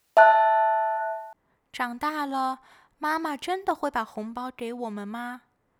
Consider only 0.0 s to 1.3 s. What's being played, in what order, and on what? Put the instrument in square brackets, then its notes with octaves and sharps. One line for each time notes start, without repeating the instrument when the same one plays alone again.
[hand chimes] E5 A5 F#6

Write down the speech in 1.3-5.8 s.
长大了，妈妈真的会把红包给我们吗？